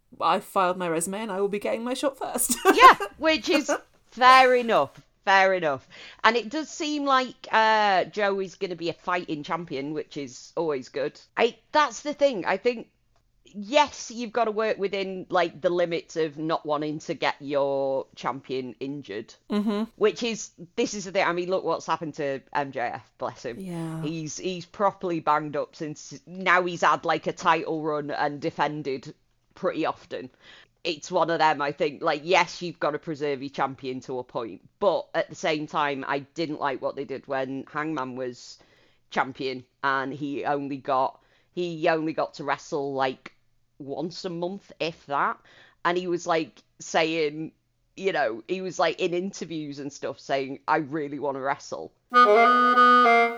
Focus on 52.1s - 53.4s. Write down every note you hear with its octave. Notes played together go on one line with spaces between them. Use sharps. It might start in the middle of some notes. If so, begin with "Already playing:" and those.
B3
G#3
A#3
B3
B3
A#3